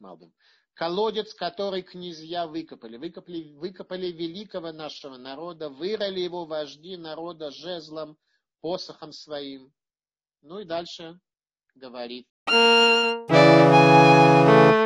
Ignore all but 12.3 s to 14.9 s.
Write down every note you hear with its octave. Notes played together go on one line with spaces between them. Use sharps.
A#3 F6
C#3 E3 E4 D5
G#5
A3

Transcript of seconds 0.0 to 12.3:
Малбим. Колодец, который князья выкопали. Выкопали, выкопали великого нашего народа, вырыли его вожди народа жезлом, посохом своим. Ну и дальше говорит